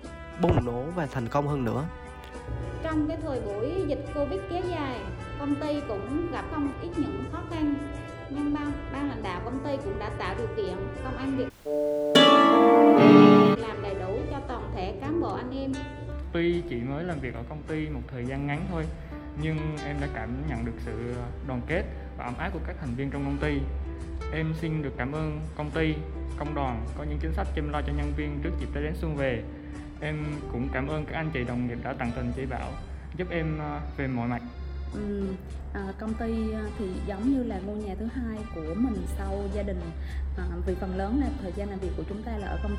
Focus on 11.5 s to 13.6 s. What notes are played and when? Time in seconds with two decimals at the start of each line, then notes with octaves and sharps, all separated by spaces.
11.66 D3
12.15 A3 C#4 D4 E4 D5 E5
12.52 A#3
12.95 A#2 D3 G3 G#4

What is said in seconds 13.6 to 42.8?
làm đầy đủ cho toàn thể cán bộ anh em. Tuy chỉ mới làm việc ở công ty một thời gian ngắn thôi, nhưng em đã cảm nhận được sự đoàn kết và ấm áp của các thành viên trong công ty. Em xin được cảm ơn công ty, công đoàn có những chính sách chăm lo cho nhân viên trước dịp Tết đến xuân về. Em cũng cảm ơn các anh chị đồng nghiệp đã tận tình chỉ bảo giúp em ờ, về mọi mặt. Ừ, à, công ty ờ, thì giống như là ngôi nhà thứ hai của mình sau gia đình à, vì phần lớn là thời gian làm việc của chúng ta là ở công